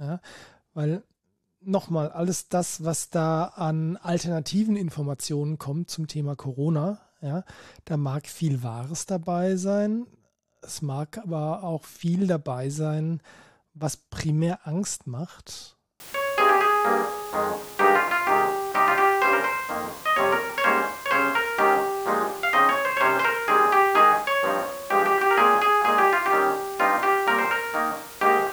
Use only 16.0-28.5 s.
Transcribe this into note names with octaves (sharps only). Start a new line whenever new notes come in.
C#5
G2 G3 C4 D#4 G#4
G4
G#4
G2 G3 A#3
F2 D#3 G#3
G2 D#3 G#3 D#4 G4
F4
F4
C3 D#3 G#3 G4
C3 G3 C4 D#4 G4
F4
G4
G2 G3 C#4 C5
A#4
C5
F2 D#3 A#3
D#5
F2 C3 G3 C4 C#5
A#4
C#5
G#2 G3 A#3 C#4 C5
C#5
C#3 G3 C#4 C5
A#4
G#2 D#3 G#3 C#4 G4
A#2 F3 G#3 D#4
F5
C#3 F3 C4 D#4 D#5
C#5
C5
C#5
C3 D#3 G3 C#4 C5
C5
A#4
D#3 G3 C4 G#4
G4
D#3 G#3 D#4 G#4
C#5
G2 F3 C4 D#4
G2 F3 G#3 G4
G4
G4
A#4
A#2 G#3 C4 G#4
G#4
A#2 G#3 D#4 G#4
G4
F4
G4
D#3 G3 C#4
G2 G3 C4 D#4 F4
G4
A#2 G3 C4 A#4
C5
A#4
D#3 A#3 D#4
G#2 D#3 A#3 D#4 G4